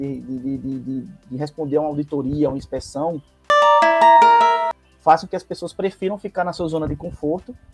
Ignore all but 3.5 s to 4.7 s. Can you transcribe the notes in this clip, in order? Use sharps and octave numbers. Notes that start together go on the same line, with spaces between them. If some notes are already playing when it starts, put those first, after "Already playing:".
Already playing: D5
A#5
E4
A#5
A#4
E5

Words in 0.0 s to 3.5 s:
De, de, de, de, responder a uma auditoria, a uma inspeção,